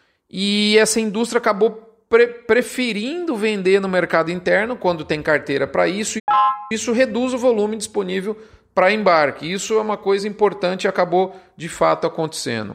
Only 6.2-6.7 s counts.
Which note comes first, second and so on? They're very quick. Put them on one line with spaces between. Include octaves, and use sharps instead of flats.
G#5 E6 C6